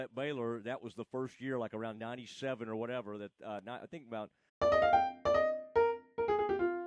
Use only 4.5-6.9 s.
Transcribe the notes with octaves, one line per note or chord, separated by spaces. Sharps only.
D5
D#5
F5
G5
D5
D#5
A#4
A#4
G#4
G#4
G4
F4